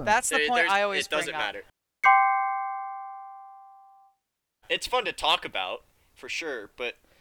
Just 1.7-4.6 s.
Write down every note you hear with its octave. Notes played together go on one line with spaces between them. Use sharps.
G5 C6 D6 G6 C7 C#7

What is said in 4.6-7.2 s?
It's fun to talk about for sure, but